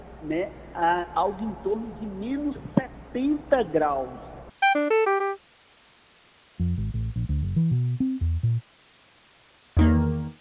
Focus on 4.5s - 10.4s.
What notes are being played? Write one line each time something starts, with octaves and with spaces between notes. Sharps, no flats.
G5
D4
A4
G4
G4
F2
G#1
A1
A#1
D2
F#1
E3
B2
C4
E2
A#2
E2 D#3 A#3